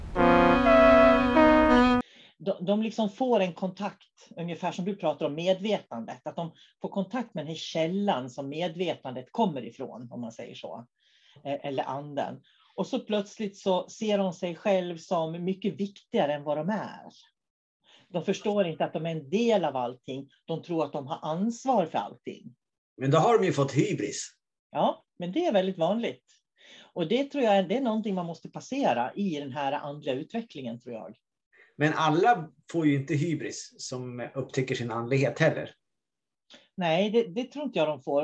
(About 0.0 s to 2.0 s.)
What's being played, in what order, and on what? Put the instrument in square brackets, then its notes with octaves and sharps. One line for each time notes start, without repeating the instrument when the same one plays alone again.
[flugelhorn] F3 [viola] B3 C#4
[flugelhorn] E5
D#4
[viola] B3